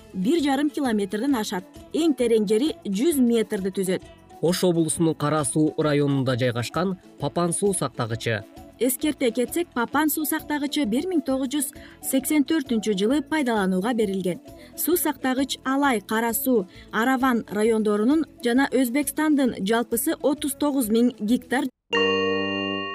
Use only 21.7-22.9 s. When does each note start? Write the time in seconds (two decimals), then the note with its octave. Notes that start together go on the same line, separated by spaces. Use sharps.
21.93 G2 A#4 C#6 A#6 F7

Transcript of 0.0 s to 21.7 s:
бир жарым километрден ашат. Эң терең жери жүз метрди түзөт. Ош облусунун кара суу районунда жайгашкан папан суу сактагычы эскерте кетсек папан суу сактагычы бир миң тогуз жүз сексен төртүнчү жылы пайдаланууга берилген. Суу сактагыч алай кара суу араван райондорунун жана өзбекстандын жалпысы отуз тогуз миң гектар